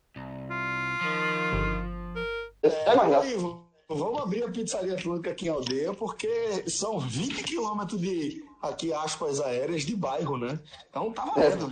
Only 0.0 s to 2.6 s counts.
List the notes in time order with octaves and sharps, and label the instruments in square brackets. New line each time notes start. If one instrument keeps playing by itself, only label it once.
[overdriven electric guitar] C2
[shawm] F4
[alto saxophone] D#3 [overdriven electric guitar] F3
[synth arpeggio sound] G1
[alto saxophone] A#4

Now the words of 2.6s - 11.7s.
É, é mais nada. Vamos abrir a pizzaria atlântica aqui em aldeia, porque são 20 quilômetros de, aqui, aspas aéreas, de bairro, né? Então tá valendo, é.